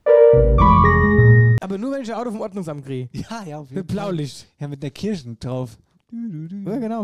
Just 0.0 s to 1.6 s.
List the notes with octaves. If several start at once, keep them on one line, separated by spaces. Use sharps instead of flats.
A#4 B4 D5
A1 C3
F1 E3 G#3 B5 C#6 D6
G#4 A#6
G#3
A#2